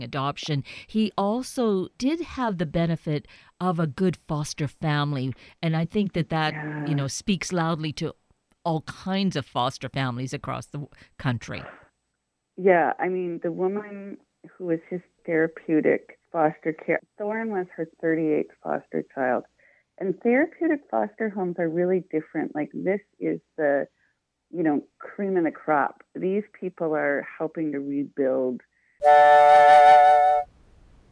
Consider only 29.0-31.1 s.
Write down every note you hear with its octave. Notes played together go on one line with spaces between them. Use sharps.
A4 D5 F#5